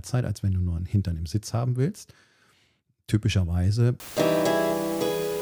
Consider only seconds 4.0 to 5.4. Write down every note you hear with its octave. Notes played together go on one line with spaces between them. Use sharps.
G2 E3 D#4 G4
E4 G#4
G#4 B4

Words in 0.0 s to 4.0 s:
Zeit, als wenn du nur einen Hintern im Sitz haben willst. Typischerweise